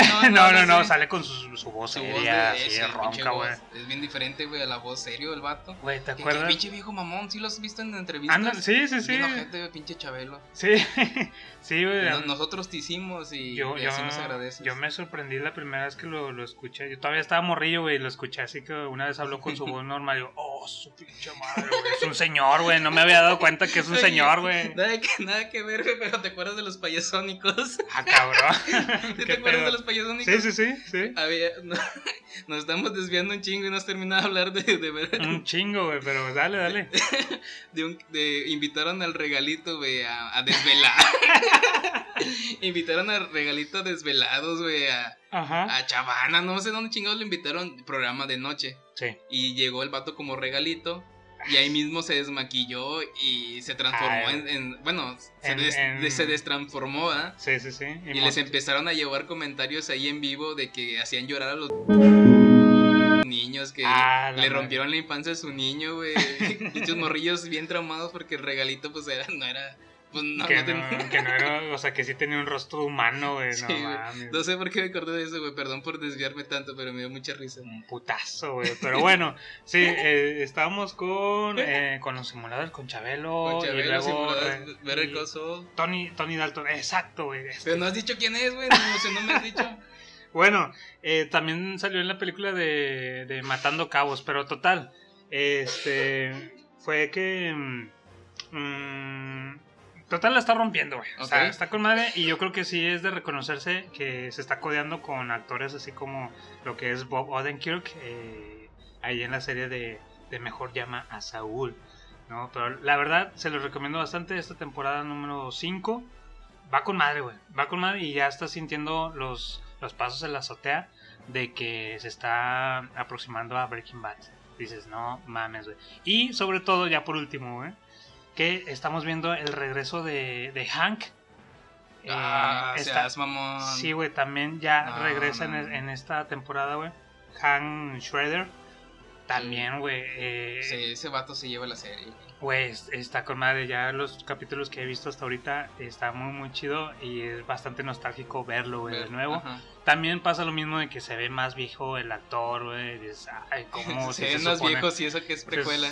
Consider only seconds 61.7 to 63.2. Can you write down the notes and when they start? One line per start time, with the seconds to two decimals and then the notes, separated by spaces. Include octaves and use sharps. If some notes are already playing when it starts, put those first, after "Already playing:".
Already playing: A4
61.88 G#3 D#4
61.97 C#4
62.06 D#4
62.24 B2